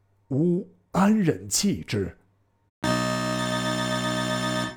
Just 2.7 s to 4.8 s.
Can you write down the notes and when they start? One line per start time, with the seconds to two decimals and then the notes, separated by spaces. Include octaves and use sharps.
2.83 B1 D#4 A6